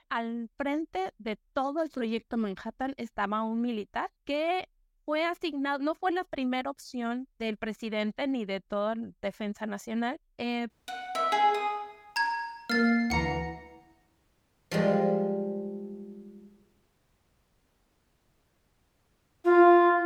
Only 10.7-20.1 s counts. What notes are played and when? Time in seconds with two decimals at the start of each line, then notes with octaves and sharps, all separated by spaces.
10.88 F#5
11.15 E5
11.32 G#4
11.54 D#6
12.16 A#5 G#6
12.70 A#3 F6 A6 C7
13.10 D2 E3 F#5 A#5 C#7
14.71 F3 G3 G#3
19.45 F4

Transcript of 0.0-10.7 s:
Al frente de todo el proyecto Manhattan estaba un militar que fue asignado, no fue la primera opción del presidente ni de toda defensa nacional, eh,